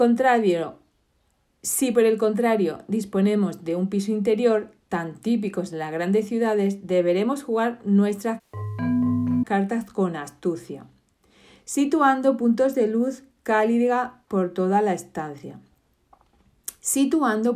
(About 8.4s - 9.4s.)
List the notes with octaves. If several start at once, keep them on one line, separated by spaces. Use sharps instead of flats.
G#2
E3 B3
G#2
E3 B3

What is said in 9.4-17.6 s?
cartas con astucia, situando puntos de luz cálida por toda la estancia. Situando